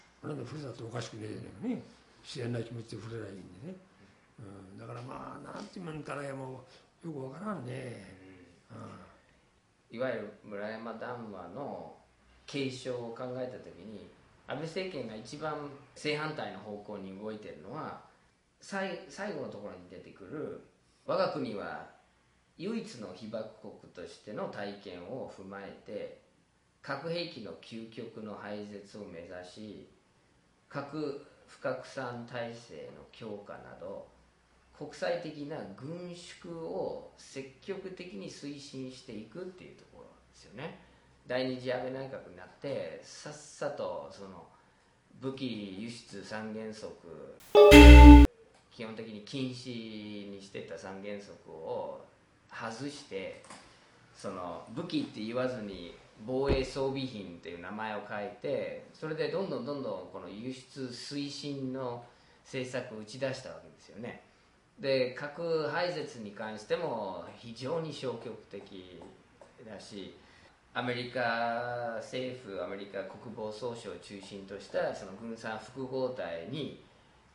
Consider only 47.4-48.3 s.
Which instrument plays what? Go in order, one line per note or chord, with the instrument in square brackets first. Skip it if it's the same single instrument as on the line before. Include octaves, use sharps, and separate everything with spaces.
[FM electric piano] G#4 D5
[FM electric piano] B1 [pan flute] D4